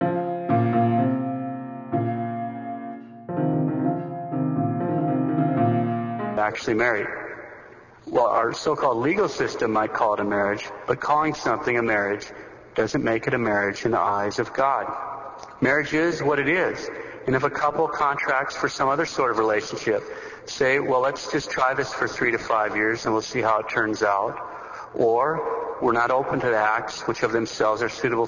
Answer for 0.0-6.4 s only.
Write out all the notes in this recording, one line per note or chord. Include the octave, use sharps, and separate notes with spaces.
C#3 F3
A#2 C#3
A#2
C3
A#2 C#3
F3
C3 D#3
C3 D#3
C3 D#3
D#3
C#3 F3
C3 D#3
A#2 C#3
F3
D#3
C#3
C3 D#3
D#3
C#3
C3
A#2 C#3
G#3